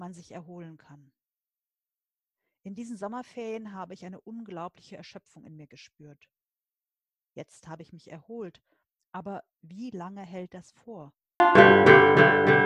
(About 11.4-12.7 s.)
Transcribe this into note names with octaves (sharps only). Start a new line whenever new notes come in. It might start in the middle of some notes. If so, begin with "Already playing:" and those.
Already playing: D4 F4
G2 D3 G3
G2 D3 G3
G2 D3 G3
D3 G3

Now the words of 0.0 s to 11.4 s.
man sich erholen kann. In diesen Sommerferien habe ich eine unglaubliche Erschöpfung in mir gespürt. Jetzt habe ich mich erholt, aber wie lange hält das vor?